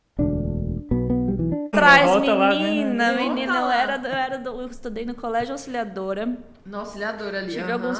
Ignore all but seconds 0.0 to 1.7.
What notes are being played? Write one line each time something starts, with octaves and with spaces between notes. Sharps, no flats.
E1 D2 D3 D4
B1 B2 B3
B3
G3
E3
D4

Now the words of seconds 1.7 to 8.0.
atrás, Volta lá, né? menina, Volta menina. Eu lá. era, eu era do, eu estudei no colégio auxiliadora. Na auxiliadora ali, Tive aham. alguns